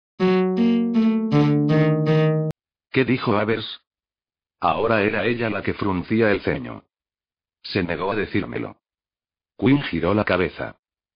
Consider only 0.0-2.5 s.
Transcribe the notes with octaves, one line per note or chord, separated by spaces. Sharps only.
F#3
A#3
A3
D3
D#3
D#3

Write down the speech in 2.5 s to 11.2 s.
¿Qué dijo Avers? Ahora era ella la que fruncía el ceño. Se negó a decírmelo. Quinn giró la cabeza.